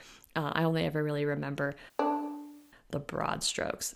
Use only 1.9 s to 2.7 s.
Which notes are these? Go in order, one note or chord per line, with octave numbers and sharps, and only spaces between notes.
D4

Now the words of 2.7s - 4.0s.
the broad strokes.